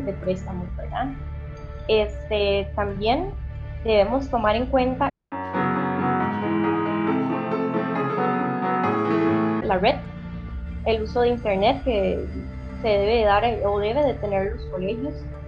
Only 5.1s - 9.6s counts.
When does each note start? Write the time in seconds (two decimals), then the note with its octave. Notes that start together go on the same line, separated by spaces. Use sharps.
5.32 F#2
5.53 C#3 F#3 B3
5.75 F#2
5.97 C#3 F#3 B3
6.20 G#2
6.42 E3 G#3
6.64 G#2 G#4
6.86 E3 G#3
7.07 C3 A4
7.29 F3 A3 C4
7.51 C3 A4
7.74 F3 A3 C4 A4
7.95 C#3 G#4
8.10 A4
8.17 F#3 B3
8.25 A4
8.39 C#3
8.62 F#3 B3
8.83 A2 G#4
9.05 E3
9.10 A3
9.27 A2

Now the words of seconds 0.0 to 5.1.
de préstamo, ¿verdad? Este, también debemos tomar en cuenta